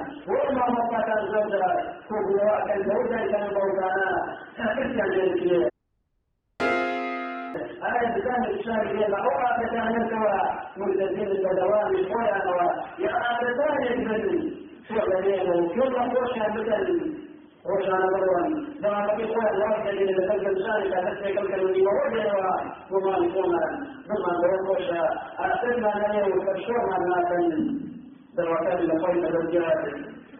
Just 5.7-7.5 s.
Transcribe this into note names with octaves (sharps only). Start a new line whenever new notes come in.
C4 F4 G#4 A#4 E5 F5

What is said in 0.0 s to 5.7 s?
وما مقطع الزوجة كوكوا كان زوجة كان كيف كان ذلك